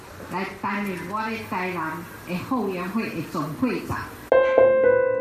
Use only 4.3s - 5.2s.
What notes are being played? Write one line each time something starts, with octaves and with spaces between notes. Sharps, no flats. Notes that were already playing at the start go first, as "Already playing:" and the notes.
C5
C5
B4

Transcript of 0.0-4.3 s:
来担任我的台南的后援会的总会长。”